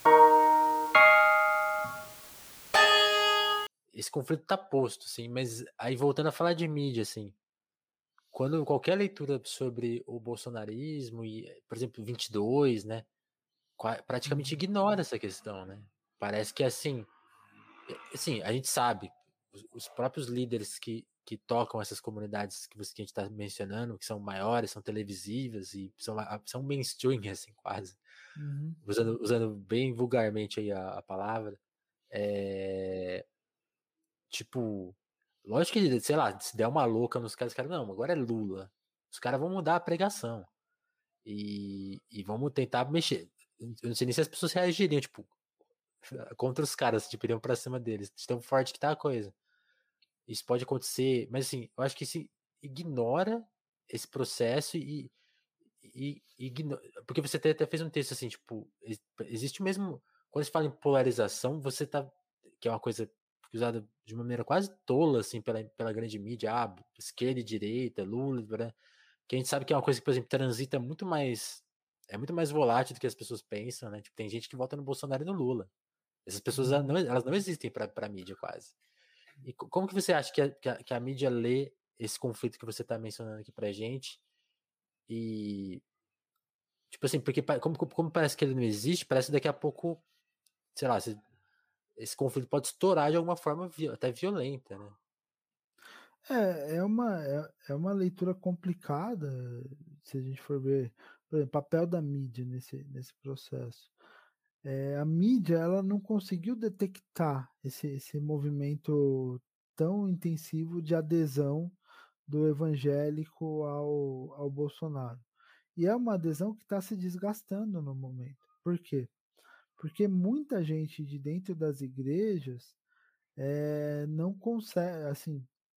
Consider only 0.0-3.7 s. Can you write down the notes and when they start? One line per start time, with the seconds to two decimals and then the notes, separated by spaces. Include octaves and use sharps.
0.05 D#4 A#4 C#6
0.95 D#5 G#5 C#6 D#6 F6 C7
2.74 G#4 D#5 A5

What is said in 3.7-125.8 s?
esse conflito tá posto, assim. Mas aí voltando a falar de mídia, assim, quando qualquer leitura sobre o bolsonarismo e, por exemplo, 22, né, praticamente uhum. ignora essa questão, né? Parece que assim, assim, a gente sabe, os, os próprios líderes que que tocam essas comunidades que, você, que a gente está mencionando, que são maiores, são televisivas e são, são mainstream, assim, quase. Uhum. Usando, usando bem vulgarmente aí a, a palavra. É, tipo, lógico que, sei lá, se der uma louca nos caras, os caras, não, agora é Lula. Os caras vão mudar a pregação. E, e vamos tentar mexer. Eu não sei nem se as pessoas reagiriam, tipo, contra os caras, tipo, iriam pra cima deles. De tão forte que tá a coisa. Isso pode acontecer, mas assim, eu acho que se ignora esse processo e, e, e porque você até, até fez um texto assim, tipo, existe mesmo quando se fala em polarização, você tá que é uma coisa usada de uma maneira quase tola assim pela, pela grande mídia, ah, esquerda e direita, Lula, né? que a gente sabe que é uma coisa que, por exemplo, transita muito mais é muito mais volátil do que as pessoas pensam, né? Tipo, tem gente que vota no Bolsonaro e no Lula. Essas pessoas uhum. não, elas não existem para a mídia quase. E como que você acha que a, que a, que a mídia lê esse conflito que você está mencionando aqui pra gente? E. Tipo assim, porque como, como parece que ele não existe, parece que daqui a pouco, sei lá, esse conflito pode estourar de alguma forma até violenta, né? É, é uma, é, é uma leitura complicada, se a gente for ver, por exemplo, papel da mídia nesse, nesse processo é, a mídia ela não conseguiu detectar esse, esse movimento tão intensivo de adesão do evangélico ao, ao Bolsonaro. E é uma adesão que está se desgastando no momento. Por quê? Porque muita gente de dentro das igrejas é, não consegue, assim,